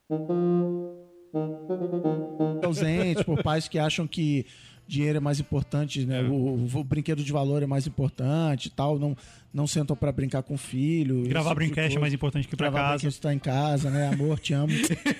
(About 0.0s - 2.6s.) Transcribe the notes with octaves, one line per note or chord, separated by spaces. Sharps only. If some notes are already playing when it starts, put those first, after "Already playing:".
D#3
F3
D#3
F#3
F3
F3
D#3
D#3